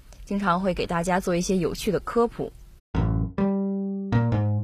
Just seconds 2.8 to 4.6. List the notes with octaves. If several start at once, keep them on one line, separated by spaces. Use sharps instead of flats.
A1 F#2
G3
A#2
G#2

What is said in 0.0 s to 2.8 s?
经常会给大家做一些有趣的科普。